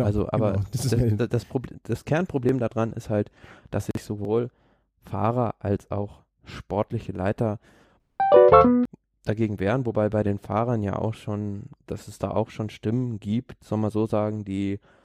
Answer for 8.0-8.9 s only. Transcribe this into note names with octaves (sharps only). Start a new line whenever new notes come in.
G5
F#4 B4 D5
D2 A4 C5 F5 C#6 E6
B3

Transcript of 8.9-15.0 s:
dagegen wehren, wobei bei den Fahrern ja auch schon, dass es da auch schon Stimmen gibt, soll man so sagen, die,